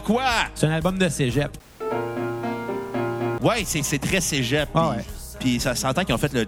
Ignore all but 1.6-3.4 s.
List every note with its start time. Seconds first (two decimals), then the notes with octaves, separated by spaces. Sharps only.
1.80 A4
1.91 A#2 A#4
2.16 A#2
2.43 A#3
2.68 G3
2.94 A#2
3.21 A#2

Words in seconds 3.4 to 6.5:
Ouais, c'est très cégep. Ah puis- ouais. Puis ça s'entend qu'ils ont fait le